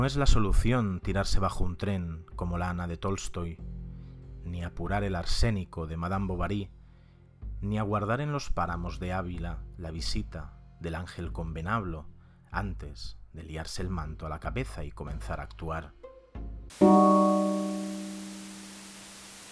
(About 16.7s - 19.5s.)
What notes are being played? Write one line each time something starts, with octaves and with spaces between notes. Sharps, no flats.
G3 D#4 F#4